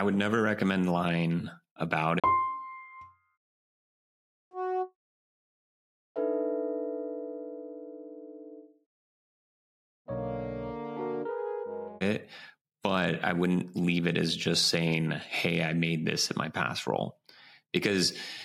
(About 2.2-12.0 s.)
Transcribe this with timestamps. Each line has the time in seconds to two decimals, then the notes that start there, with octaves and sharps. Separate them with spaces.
2.24 C6
4.53 F#4
6.16 D4 D#4 A4 B4 E5
10.08 B1 D3 A#3 C#5 D#5
10.97 D4 F#4 A#4
11.25 G#4 A#4 B4
11.65 F#2 G#3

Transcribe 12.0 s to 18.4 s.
it, but I wouldn't leave it as just saying, Hey, I made this in my past role because